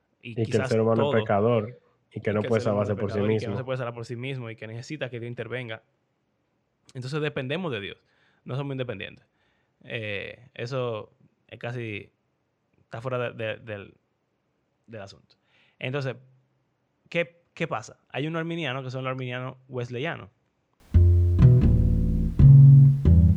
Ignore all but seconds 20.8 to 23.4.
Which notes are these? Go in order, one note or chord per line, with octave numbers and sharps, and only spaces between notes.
F2
B2 E3
D1 A1
A#2 C#3
E2 G2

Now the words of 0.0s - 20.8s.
Y, que el ser humano es pecador. Y que no puede salvarse por sí mismo. que no se puede salvar por sí mismo y que necesita que Dios intervenga. Entonces dependemos de Dios. No somos independientes. Eh, eso es casi. está fuera del, asunto. Entonces, ¿qué, ¿qué, pasa? Hay un arminiano que son los arminianos wesleyanos.